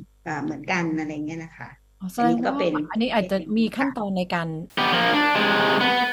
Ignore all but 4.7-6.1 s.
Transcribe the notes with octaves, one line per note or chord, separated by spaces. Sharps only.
B3 G4
F3 A#3
D4
C3 G#3
B3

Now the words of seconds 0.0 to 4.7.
อ่าเหมือนกันอะไรเงี้ยนะคะอ๋อ แสอันดนี้งก็ว่าเป็นอันนี้อาจจะมีขั้นตอนในการ